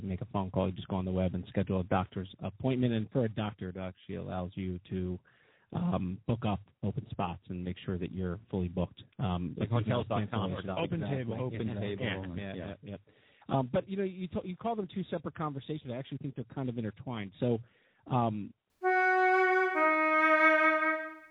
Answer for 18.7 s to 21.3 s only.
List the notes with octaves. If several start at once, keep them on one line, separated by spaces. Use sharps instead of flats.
F#4
D#4